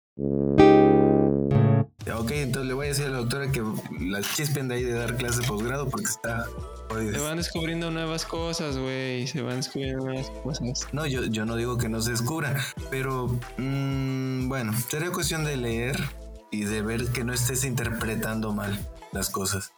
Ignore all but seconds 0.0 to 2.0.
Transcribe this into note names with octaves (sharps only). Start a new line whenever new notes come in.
C#2
D#4 G4
A2 C#3